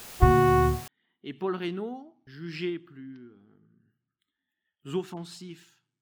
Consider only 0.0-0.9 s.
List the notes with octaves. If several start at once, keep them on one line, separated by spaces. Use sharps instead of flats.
D2 A#2 F#4